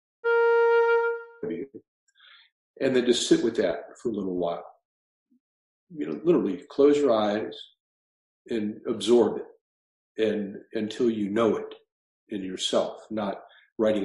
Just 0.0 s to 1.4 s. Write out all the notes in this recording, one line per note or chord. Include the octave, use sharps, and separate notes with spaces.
A#4